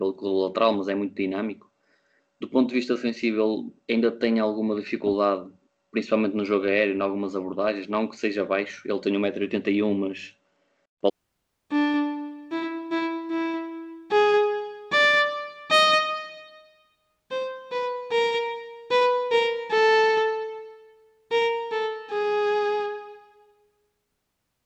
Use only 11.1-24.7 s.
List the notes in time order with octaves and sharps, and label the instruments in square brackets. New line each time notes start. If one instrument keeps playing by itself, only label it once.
[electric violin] D4
E4
E4
E4
G#4
D5
D#5
C5
B4
A#4
B4
A#4
A4
A#4
A4
G#4